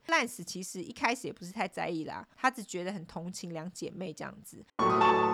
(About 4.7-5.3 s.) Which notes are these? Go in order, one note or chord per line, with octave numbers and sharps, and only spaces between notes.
A2 F#3 A3 C#6
D#6
A5 C#6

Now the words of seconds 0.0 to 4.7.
烂死其实一开始也不是太在意啦，他只觉得很同情两姐妹这样子。